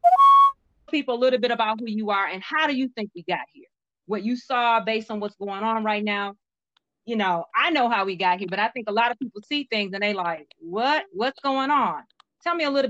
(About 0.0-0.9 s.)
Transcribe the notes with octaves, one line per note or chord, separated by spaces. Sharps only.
F5
F#5
C#6